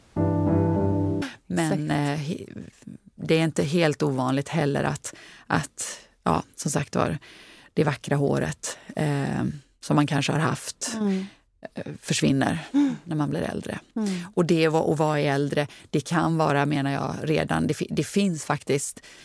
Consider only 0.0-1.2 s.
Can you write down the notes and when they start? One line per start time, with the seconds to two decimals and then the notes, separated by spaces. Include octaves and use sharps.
0.16 G2 E3 G3 D4
0.46 G2 E3 G3 D4
0.76 G2 E3 G3 D4
1.07 E3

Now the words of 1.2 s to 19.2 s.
Men eh, det är inte helt ovanligt heller att, att ja, som sagt var, det vackra håret eh, som man kanske har haft mm försvinner mm. när man blir äldre. Mm. Och det att vara äldre, det kan vara, menar jag, redan, det, det finns faktiskt